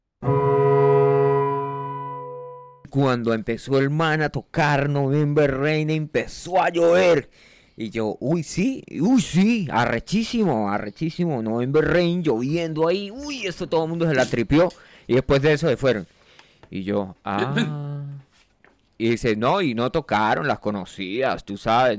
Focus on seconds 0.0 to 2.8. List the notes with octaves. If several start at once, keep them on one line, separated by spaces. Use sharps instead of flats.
C#3 B4